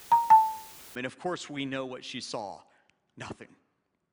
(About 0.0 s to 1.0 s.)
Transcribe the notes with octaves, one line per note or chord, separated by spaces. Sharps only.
A#5
A5